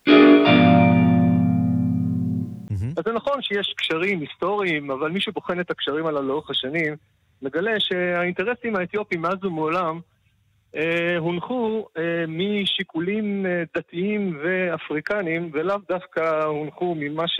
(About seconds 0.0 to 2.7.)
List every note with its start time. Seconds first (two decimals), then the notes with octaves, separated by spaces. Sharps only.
0.07 D4 F#4 G#4 A#4 D5 E5
0.45 G#2 B2 F3 D5 F5 A#5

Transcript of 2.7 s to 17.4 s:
אז זה נכון שיש קשרים היסטוריים, אבל מי שבוחן את הקשרים הללו לאורך השנים, מגלה שהאינטרסים האתיופיים מאז ומעולם הונחו אה, משיקולים אה, דתיים ואפריקנים, ולאו דווקא הונחו ממה ש...